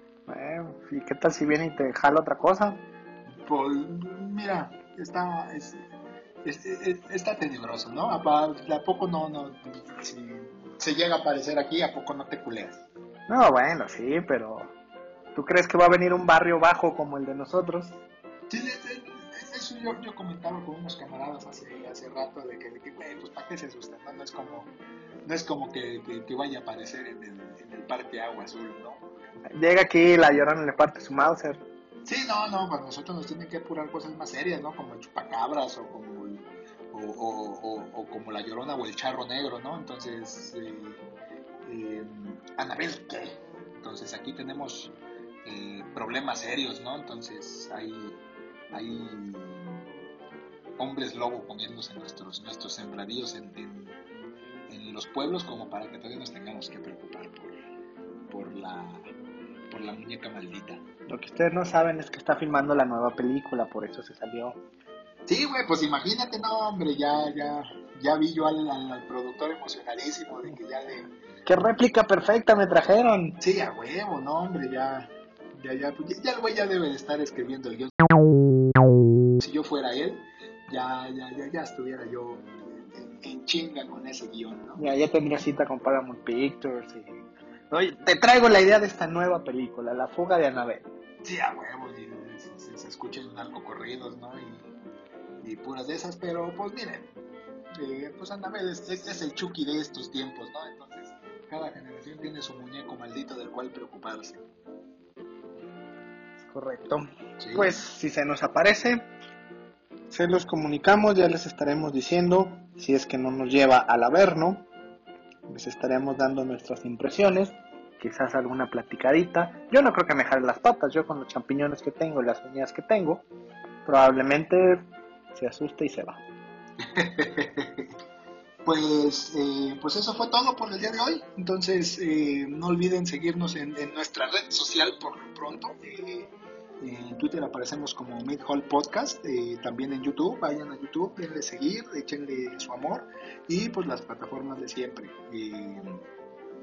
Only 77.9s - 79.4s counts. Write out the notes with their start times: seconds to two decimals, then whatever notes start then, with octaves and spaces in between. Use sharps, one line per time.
78.00 E3
78.10 E3
78.16 D#3
78.32 C#3
78.50 C3
78.75 C3
78.89 B2
79.02 A#2
79.16 B2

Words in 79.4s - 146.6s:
Si yo fuera él, ya, ya, ya, ya estuviera yo en, en chinga con ese guion, ¿no? Ya, ya tendría cita con Paramount Pictures y... Oye, te traigo la idea de esta nueva película, La fuga de Annabelle. Sí, a huevo, y se, se, se escuchan narcocorridos, ¿no? Y, y, puras de esas, pero pues miren, eh, pues Annabelle es, es, es, el Chucky de estos tiempos, ¿no? Entonces, cada generación tiene su muñeco maldito del cual preocuparse. Correcto. Sí. Pues si se nos aparece, se los comunicamos, ya les estaremos diciendo, si es que no nos lleva al averno, les estaremos dando nuestras impresiones quizás alguna platicadita. Yo no creo que me jale las patas, yo con los champiñones que tengo y las uñas que tengo, probablemente se asuste y se va. pues, eh, pues eso fue todo por el día de hoy. Entonces, eh, no olviden seguirnos en, en, nuestra red social por lo pronto. Eh, en Twitter aparecemos como Mid Hall Podcast, también en YouTube, vayan a YouTube, denle seguir, échenle su amor y pues las plataformas de siempre.